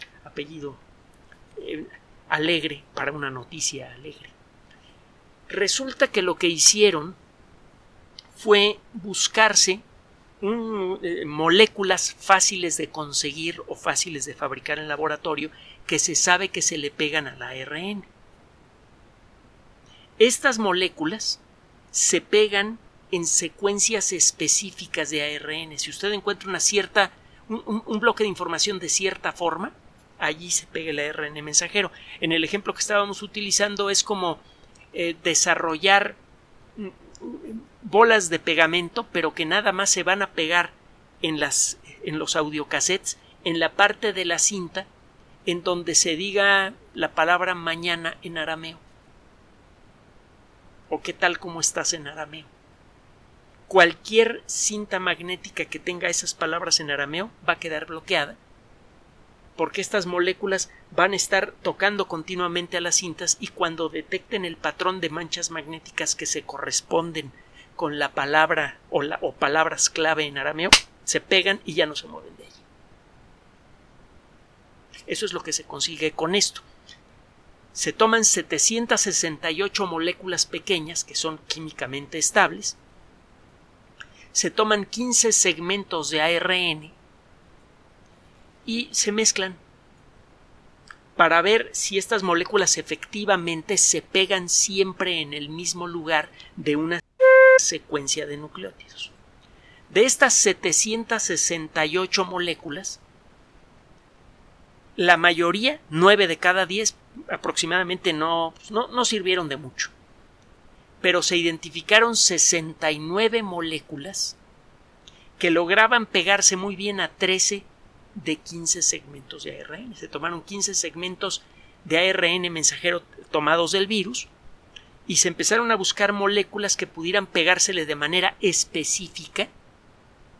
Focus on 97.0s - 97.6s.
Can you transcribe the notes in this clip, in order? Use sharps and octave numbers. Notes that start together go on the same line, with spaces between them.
C5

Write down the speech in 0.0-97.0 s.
apellido eh, alegre para una noticia alegre. Resulta que lo que hicieron fue buscarse eh, moléculas fáciles de conseguir o fáciles de fabricar en laboratorio que se sabe que se le pegan al ARN. Estas moléculas se pegan en secuencias específicas de ARN. Si usted encuentra una cierta, un, bloque de información de cierta forma, allí se pega el ARN mensajero. En el ejemplo que estábamos utilizando es como eh, desarrollar mm, bolas de pegamento, pero que nada más se van a pegar en, las, en los audiocassettes, en la parte de la cinta en donde se diga la palabra mañana en arameo. O qué tal como estás en arameo. Cualquier cinta magnética que tenga esas palabras en arameo va a quedar bloqueada porque estas moléculas van a estar tocando continuamente a las cintas y cuando detecten el patrón de manchas magnéticas que se corresponden con la palabra o, la, o palabras clave en arameo, se pegan y ya no se mueven de allí. Eso es lo que se consigue con esto. Se toman 768 moléculas pequeñas que son químicamente estables, se toman 15 segmentos de ARN y se mezclan para ver si estas moléculas efectivamente se pegan siempre en el mismo lugar de una